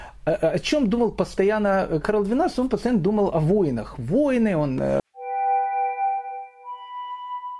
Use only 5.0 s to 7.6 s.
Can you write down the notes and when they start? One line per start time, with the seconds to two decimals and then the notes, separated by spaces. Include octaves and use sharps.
5.15 B4 G5
6.64 B5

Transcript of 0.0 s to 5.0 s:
о чем думал постоянно Карл XII? Он постоянно думал о воинах. Войны, он